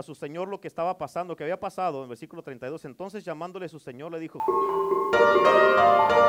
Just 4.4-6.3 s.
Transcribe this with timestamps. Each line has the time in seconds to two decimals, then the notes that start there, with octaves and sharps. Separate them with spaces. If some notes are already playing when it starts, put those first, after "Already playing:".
Already playing: A5
4.48 G4
4.69 C6
4.91 G4
5.13 G4 A#4 D5
5.35 G4
5.45 C5 D#5
5.56 G4
5.77 D5 F5 C6
5.99 A5
6.09 A#4 D5